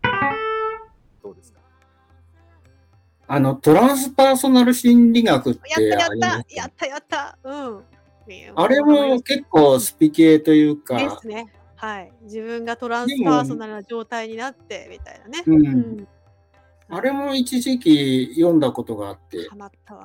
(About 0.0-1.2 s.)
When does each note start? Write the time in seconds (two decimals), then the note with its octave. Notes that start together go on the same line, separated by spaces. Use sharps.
0.04 B4
0.13 G4
0.22 C#4
0.30 A4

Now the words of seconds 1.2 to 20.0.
どうですか？あの、トランスパーソナル心理学ってやったやったやったやった。うん。あれも結構スピ系というでか、すね。はい。自分がトランスパーソナルな状態になってみたいなね。う、うんん。あれも一時期読んだことがあって、ハマったわ。